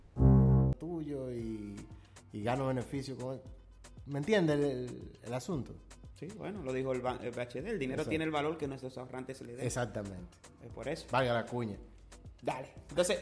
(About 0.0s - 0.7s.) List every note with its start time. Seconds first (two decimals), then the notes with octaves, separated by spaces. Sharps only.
0.17 C2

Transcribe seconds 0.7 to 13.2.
tuyo y, y gano beneficio con ¿Me entiendes el, el- el asunto? Sí, bueno, lo dijo el, el BHD, el dinero Exacto. tiene el valor que nuestros ahorrantes le den. Exactamente. Es por eso. Valga la cuña. Dale. Entonces,